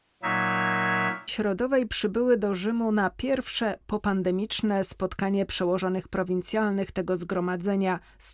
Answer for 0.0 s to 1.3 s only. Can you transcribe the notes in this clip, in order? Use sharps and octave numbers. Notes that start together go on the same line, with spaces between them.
A#2 F#3 A#3 D#4 E5 G#6